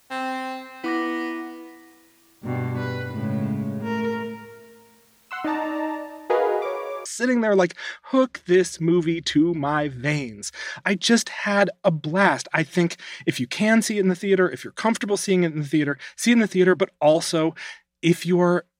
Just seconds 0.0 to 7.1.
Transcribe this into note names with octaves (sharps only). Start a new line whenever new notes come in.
C4
B3 E4 D6 A#6
G2 B2 G3
B4
A2 C#3 G#3
A3 A#4
F#5 C6 E6
D#4 D5 A5 A#5
F#4 G#4 A#4 B4 D#5 F5
C#5 D6